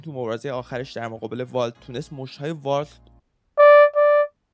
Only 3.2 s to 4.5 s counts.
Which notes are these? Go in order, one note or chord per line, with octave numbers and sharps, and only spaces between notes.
D5
D5